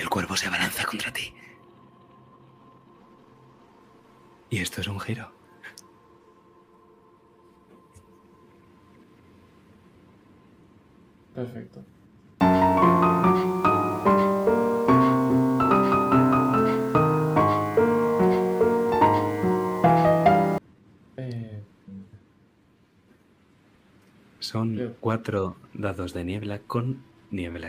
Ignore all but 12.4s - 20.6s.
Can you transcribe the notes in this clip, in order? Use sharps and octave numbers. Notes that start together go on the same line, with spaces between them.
F#2 A5
A#5
C#6
F3 C6
D#6
F#3 D6
G#2 D#6
G3 C6
A#3
C3 C#6
C3
E6
G3 D#6
D#6
C3 E6
D#6
A3 E6
D#3 D#6
G#2 C#6
A#3
F#3
A#3
A5
G#2 A#5
F#3
E3 F5
D#5
G3 F5